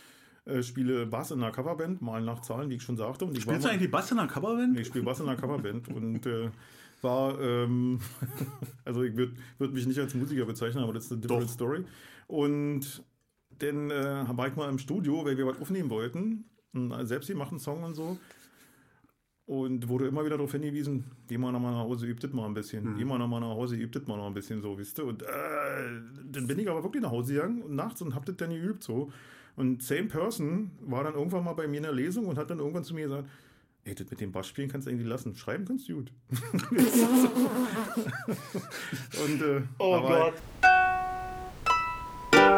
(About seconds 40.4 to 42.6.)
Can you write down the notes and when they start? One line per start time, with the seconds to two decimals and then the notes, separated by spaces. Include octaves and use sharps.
40.63 F#4 G6
41.66 B5 E6
42.33 G3 D4 G4 A#4 B4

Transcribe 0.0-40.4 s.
äh, spiele Bass in einer Coverband, mal nach Zahlen, wie ich schon sagte. Und ich Spielst du eigentlich Bass in einer Coverband? ich spiele Bass in einer Coverband und äh, war, ähm, also ich würde würd mich nicht als Musiker bezeichnen, aber das ist eine different Doch. story. Und dann äh, war ich mal im Studio, weil wir was aufnehmen wollten, einen selbstgemachten Song und so. Und wurde immer wieder darauf hingewiesen, geh mal nochmal nach Hause, übt das mal ein bisschen. Geh mal nochmal nach Hause, übt das mal noch ein bisschen so, wisst ihr. Und äh, dann bin ich aber wirklich nach Hause gegangen und nachts und hab das dann geübt so. Und same person war dann irgendwann mal bei mir in der Lesung und hat dann irgendwann zu mir gesagt, ey, das mit dem Bass spielen kannst du irgendwie lassen. Schreiben kannst du gut. und äh, Oh Gott.